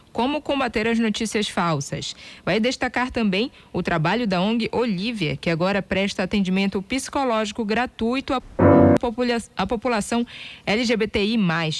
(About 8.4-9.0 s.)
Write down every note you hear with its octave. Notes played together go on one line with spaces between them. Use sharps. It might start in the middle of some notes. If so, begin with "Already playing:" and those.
G1 F#2 E3 B3 D4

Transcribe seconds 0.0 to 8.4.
como combater as notícias falsas. Vai destacar também o trabalho da ONG Olivia, que agora presta atendimento psicológico gratuito à